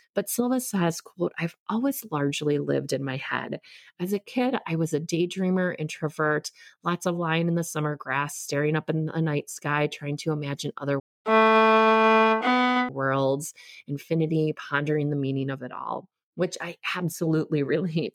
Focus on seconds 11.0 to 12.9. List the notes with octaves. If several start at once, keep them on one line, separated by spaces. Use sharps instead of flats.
A3
B3